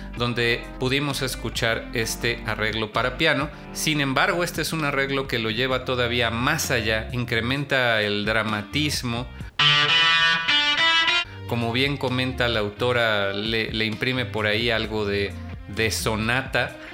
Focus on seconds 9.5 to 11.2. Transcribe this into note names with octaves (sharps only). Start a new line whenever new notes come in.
D3
E3
D4
E4
F4